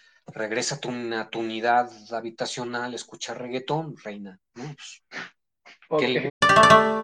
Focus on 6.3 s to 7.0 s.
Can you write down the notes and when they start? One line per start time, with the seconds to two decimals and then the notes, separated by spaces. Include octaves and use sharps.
6.42 D5
6.49 G4
6.56 A3
6.63 D5
6.70 A3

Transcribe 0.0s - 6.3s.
regresa a tu, unidad habitacional, escucha reggaetón, reina. Pues,